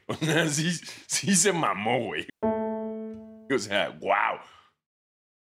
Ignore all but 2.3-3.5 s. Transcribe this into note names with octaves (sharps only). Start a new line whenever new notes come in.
A3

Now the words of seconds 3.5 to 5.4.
O sea, wow.